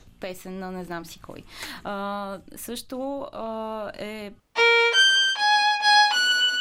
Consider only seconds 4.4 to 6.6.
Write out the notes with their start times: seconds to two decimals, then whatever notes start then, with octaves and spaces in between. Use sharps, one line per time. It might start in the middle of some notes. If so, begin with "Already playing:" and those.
4.56 A#4
4.94 G6
5.38 G#5
5.82 G#5
6.13 F#6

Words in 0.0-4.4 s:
песен на не знам си кой. А, също а, е...